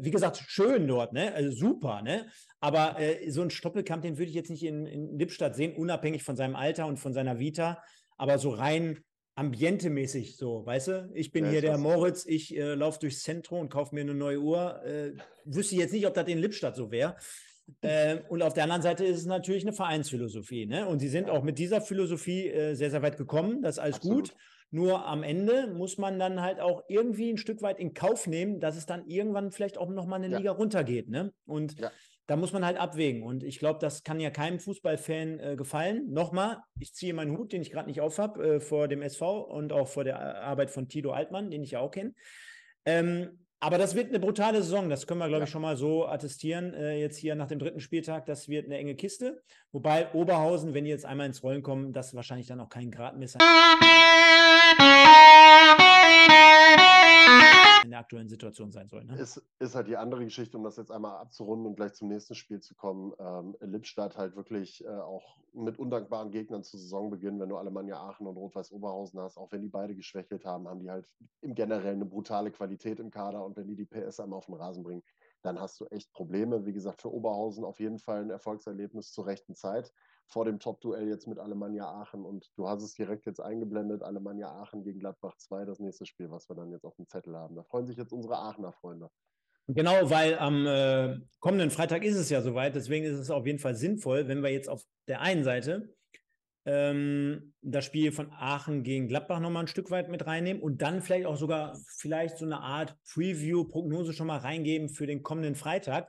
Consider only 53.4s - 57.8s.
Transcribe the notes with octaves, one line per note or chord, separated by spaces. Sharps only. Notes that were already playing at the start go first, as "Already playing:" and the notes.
Already playing: E4
E4
C#4
D#4
F#4
E4
D#4
F#4
E4
B3
D#4
F#4
G#4